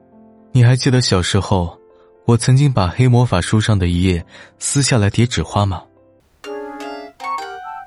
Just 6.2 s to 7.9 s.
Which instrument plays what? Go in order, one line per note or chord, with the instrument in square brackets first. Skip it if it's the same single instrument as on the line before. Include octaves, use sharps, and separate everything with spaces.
[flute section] C#4 D4 G#4 [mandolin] F6
[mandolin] E5 F5
[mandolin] C4 C#6 [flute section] F#5 A#5
[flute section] G4 A#4 [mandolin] F#5 G5
[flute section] A5 E6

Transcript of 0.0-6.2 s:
你还记得小时候，我曾经把黑魔法书上的一页撕下来叠纸花吗？